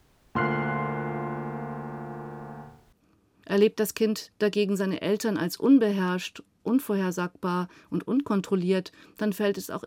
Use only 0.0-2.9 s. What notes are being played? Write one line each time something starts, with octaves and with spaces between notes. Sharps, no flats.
D2 A#2 C6 F6 F#6 C7